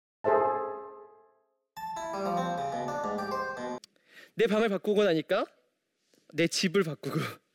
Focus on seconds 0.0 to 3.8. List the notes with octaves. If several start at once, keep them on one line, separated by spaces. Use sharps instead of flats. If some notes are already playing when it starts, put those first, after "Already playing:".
G#4 A4 C5 E5 A5
A5
E4
G3
F3
C4
C#3
B2
D4
G#2
G4
C5
B2